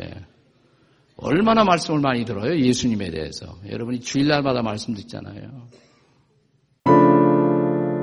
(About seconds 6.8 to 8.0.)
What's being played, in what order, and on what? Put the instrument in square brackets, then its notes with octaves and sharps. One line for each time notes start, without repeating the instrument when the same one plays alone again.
[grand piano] C#3 F3 A3 D4 B5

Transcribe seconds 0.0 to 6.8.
예. 얼마나 말씀을 많이 들어요? 예수님에 대해서. 여러분이 주일날마다 말씀 듣잖아요.